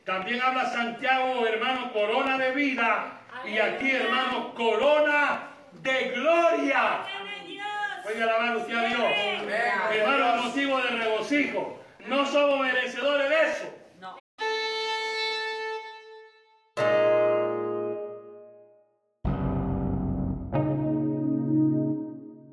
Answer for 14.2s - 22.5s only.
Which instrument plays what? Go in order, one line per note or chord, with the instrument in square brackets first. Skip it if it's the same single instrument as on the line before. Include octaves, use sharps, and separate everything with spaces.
[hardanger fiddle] A4
[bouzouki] A#2 G#3 D#4
[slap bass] F#1 C2 G2
[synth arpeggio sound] A#2 C#3 D#4